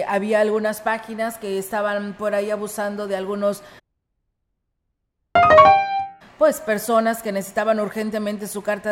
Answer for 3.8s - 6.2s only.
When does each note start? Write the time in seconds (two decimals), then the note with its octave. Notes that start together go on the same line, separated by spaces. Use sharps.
5.35 F5
5.43 D#6
5.50 D#5
5.58 C#6
5.65 G5